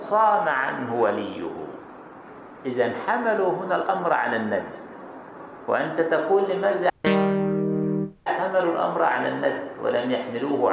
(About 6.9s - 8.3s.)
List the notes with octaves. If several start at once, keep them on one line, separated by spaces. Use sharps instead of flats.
D#3 G3